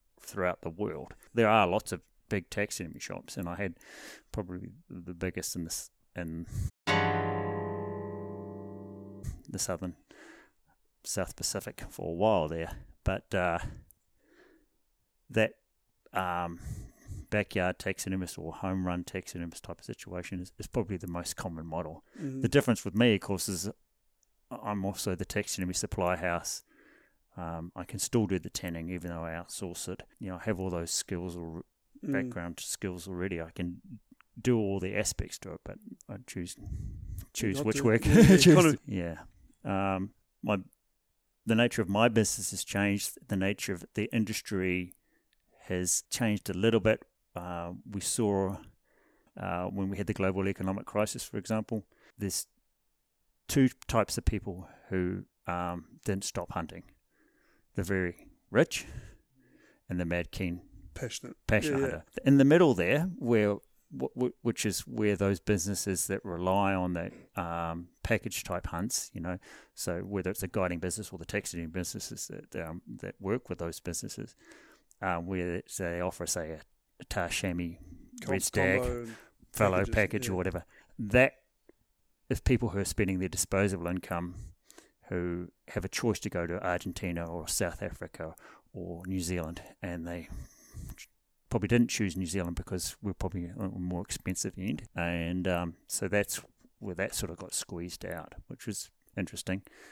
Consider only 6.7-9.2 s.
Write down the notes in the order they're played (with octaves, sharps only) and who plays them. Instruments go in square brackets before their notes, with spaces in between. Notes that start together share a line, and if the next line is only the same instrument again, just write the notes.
[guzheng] G2 E3 F3 G#3 C#5 F#5